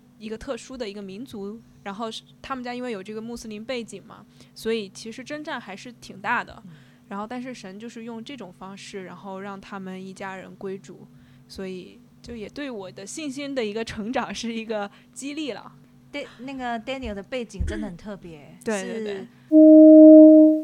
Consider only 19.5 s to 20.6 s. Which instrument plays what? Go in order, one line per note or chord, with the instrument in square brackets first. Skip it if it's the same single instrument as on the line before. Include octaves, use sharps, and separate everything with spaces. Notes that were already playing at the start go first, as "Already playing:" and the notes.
Already playing: [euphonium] D#4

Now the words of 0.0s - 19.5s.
一个特殊的一个民族，然后他们家因为有这个穆斯林背景嘛，所以其实征战还是挺大的。然后，但是神就是用这种方式，然后让他们一家人归主，所以就也对我的信心的一个成长是一个激励了。对，那个 Daniel 的背景真的很特别，对对对是